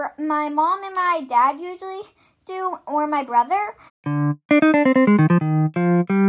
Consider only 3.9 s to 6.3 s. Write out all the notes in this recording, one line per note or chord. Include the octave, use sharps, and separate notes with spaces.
D3
D4
D#4
D4
C4
C4
G#3
D#3
F3
D#3
F3
G3